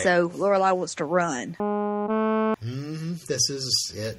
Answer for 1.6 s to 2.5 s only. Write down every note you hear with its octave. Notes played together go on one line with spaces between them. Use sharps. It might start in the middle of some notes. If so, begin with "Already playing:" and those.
Already playing: G#3
A3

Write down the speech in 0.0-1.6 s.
So Lorelai wants to run.